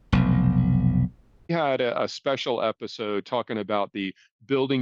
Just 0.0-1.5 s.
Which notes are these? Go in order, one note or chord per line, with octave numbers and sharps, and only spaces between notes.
F1 B1